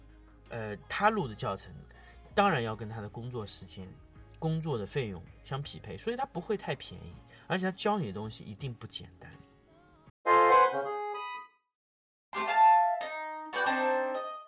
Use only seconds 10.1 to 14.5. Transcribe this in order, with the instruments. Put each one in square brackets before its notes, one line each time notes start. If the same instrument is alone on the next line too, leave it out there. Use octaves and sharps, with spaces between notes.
[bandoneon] F4 A4 C5 D#5 F5 G#5
B4 C5 F#5 G#5 C6
C#3 C#4 G6
G#4
B5 D#6
[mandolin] A3 C#4 G4 C6
E5 F5 G#5 A5
D#4
F#4 B4 D5 G5
C4 D4 D#4 C5
D#5